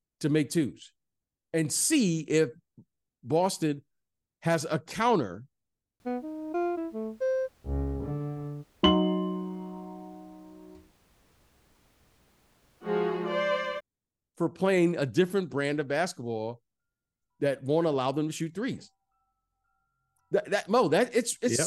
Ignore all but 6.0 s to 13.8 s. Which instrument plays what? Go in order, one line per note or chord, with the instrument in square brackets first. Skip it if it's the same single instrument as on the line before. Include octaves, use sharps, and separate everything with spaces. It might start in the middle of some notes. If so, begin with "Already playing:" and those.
[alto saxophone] B3
D#4
F4
E4
A3
C5
[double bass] C#2
D3
[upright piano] F#3 D#4 C6 F#7
[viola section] F3 G#3 F#4 G#4
C5 D5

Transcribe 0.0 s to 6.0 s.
to make twos and see if Boston has a counter